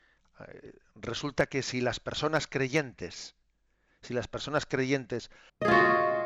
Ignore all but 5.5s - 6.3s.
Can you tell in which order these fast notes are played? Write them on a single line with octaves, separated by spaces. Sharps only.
D#5 G#4 F4 F#4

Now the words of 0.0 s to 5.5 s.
eh, resulta que si las personas creyentes, si las personas creyentes